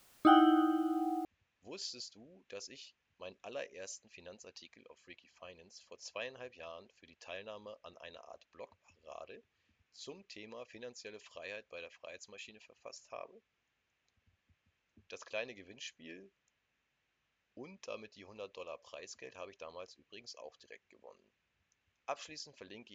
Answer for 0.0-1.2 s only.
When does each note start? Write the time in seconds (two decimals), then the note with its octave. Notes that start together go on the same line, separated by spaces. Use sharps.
0.25 D#4 E4 F#5 G5